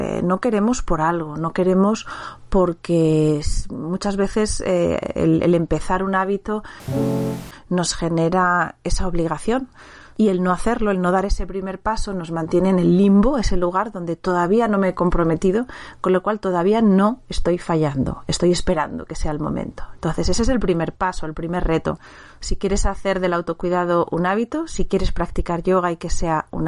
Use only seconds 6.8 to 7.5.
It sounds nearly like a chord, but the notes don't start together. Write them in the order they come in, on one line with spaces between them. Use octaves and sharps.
C3 C#4 A3 F3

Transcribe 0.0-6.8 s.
Eh, no queremos por algo, no queremos porque muchas veces eh, el empezar un hábito